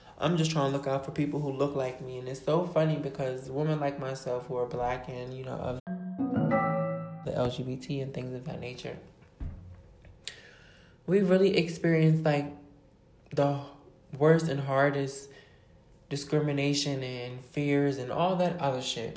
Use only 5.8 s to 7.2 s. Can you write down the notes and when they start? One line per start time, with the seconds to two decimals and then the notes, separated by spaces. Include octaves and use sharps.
5.87 F#3
6.18 B3 C#4
6.34 A2 D#3 E3 B3
6.51 C#5 G5 D6 E6 B6